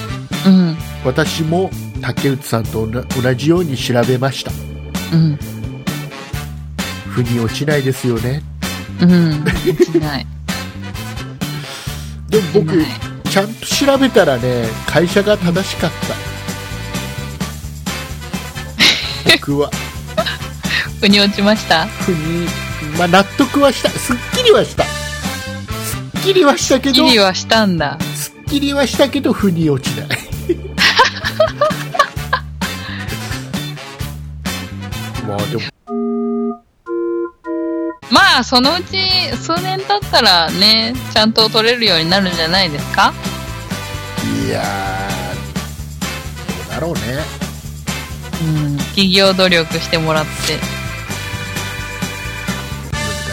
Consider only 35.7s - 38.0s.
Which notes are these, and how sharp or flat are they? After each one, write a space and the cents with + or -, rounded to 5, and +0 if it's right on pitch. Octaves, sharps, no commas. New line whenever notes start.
A#3 +5 G#4 -30
F4 -25 A#4 +0
E4 +15 A#4 +15 D#5 +0